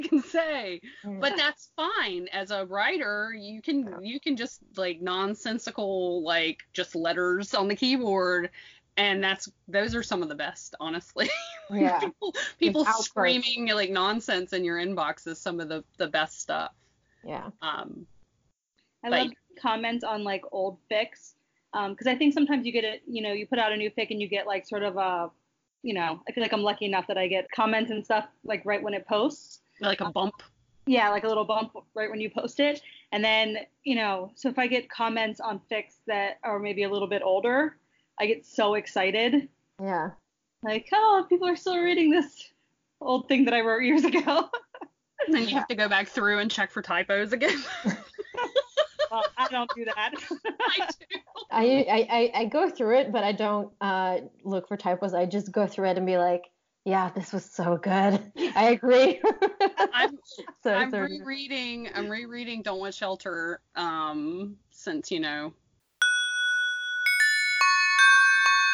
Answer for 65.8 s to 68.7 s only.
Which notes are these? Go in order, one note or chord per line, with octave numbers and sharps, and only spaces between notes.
F#6
C#7
A6
C#6
G6
C#6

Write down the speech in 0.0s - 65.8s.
can say. But that's fine. As a writer, you can you can just like nonsensical like just letters on the keyboard and that's those are some of the best, honestly. yeah, people people outbursts. screaming like nonsense in your inbox is some of the the best stuff. yeah, Um I Like- love comments on like old fics because I think sometimes you get it, you know, you put out a new fic and you get like sort of a, you know, I feel like I'm lucky enough that I get comments and stuff like right when it posts. like a bump. Yeah, like a little bump right when you post it. And then, you know, so if I get comments on fics that are maybe a little bit older, I get so excited. yeah. Like, oh, people are still reading this old thing that I wrote years ago. And then you have to go back through and check for typos again. well, I don't do that. I do. I, I I I go through it, but I don't uh look for typos. I just go through it and be like, yeah, this was so good. I agree. I'm so I'm so- rereading I'm rereading Don't Want Shelter um since you know